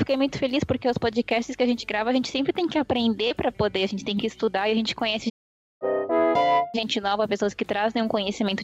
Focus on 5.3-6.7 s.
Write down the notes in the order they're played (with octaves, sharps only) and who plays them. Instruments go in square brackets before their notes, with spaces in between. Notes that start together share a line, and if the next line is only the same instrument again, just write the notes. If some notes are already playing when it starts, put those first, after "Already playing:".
[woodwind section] G2 C3 D#5
B3 E4 G#4
[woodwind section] F2 D3 B5 [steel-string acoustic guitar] F5